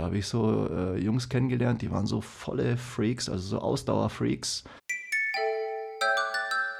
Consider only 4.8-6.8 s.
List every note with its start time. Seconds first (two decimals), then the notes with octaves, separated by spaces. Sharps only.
4.89 B6 D7
5.12 A6 C#7
5.34 A4 E5 G5
6.01 C#5 E5 G5 E6 G6
6.17 D6 F#6
6.34 F#6 A6
6.51 E6 G6